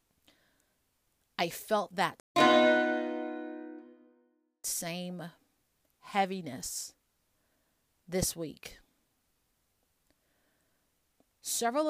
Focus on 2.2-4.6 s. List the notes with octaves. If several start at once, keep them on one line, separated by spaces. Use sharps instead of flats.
B3 D#4 F4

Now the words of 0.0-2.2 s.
I felt that